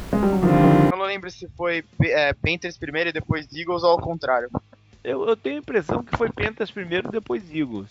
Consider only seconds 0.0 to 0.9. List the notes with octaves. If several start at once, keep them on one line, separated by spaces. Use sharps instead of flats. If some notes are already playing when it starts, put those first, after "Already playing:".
G#3
G3
F#3
D3 D#3 F3 G3 C4 F4
D#3 F3